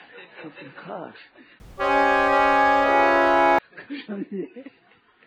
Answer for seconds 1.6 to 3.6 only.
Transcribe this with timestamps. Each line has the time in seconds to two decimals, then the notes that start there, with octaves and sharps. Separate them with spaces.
1.79 C#4 G4 C5 D#5 G#5
2.31 C#4
2.83 F4 G#4 B4 E5